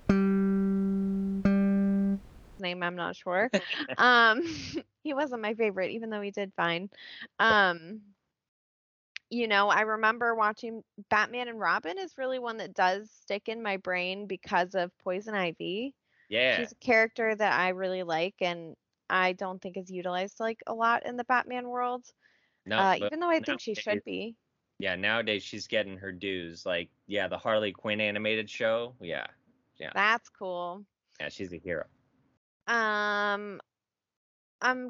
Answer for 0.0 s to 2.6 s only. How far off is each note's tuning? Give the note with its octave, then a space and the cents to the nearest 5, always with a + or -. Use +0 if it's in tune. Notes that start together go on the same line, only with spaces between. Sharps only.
G3 -10
G3 +10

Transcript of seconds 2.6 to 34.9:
name, I'm not sure. um he wasn't my favorite, even though he did fine. Um you know, I remember watching Batman and Robin is really one that does stick in my brain because of Poison Ivy. Yeah. She's a character that I really like and I don't think is utilized like a lot in the Batman world. No, uh, even though I think she should be. Yeah, nowadays she's getting her dues. Like, yeah, the Harley Quinn animated show. Yeah. Yeah, That's cool. yeah, she's a hero. Um, I'm